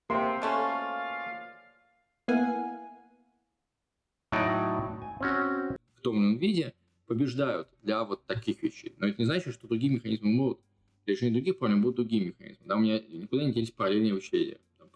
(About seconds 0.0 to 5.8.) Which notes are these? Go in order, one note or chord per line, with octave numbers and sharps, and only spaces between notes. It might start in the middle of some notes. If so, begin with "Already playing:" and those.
C3 A#3 C5 C6
B2 A3 C#4 F4 D5 F5
A#3 B3 E4 F5 F#5 G#5
A2 F#3 D#4 D5
G#5
C4 C#4 F#4